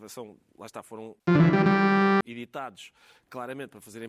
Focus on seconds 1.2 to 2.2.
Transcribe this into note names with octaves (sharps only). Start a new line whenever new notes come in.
F3
D3
E3
G3
G3